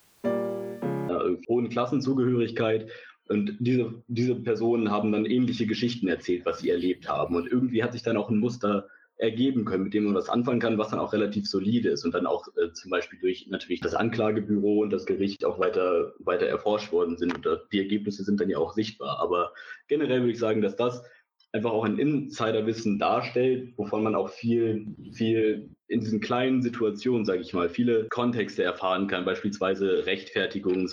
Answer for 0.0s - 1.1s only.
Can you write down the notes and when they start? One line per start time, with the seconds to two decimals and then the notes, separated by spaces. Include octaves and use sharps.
0.24 A#2 G3 A#3 D5
0.82 C#3 F3 G#3